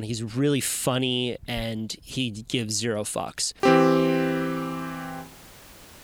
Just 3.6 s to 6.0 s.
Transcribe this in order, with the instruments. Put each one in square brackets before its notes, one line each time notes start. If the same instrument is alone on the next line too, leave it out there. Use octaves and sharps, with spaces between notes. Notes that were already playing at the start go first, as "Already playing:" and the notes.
[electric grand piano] E3 C4 G4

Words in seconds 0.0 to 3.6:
He's really funny and he gives zero fucks.